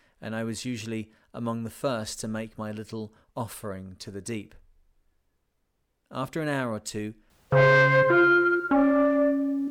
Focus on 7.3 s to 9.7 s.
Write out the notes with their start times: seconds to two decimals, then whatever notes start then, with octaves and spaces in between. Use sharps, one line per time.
7.52 C#3 C5
8.10 F4 F6
8.71 C#4 D5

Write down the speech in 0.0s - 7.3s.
and I was usually among the first to make my little offering to the deep. After an hour or two,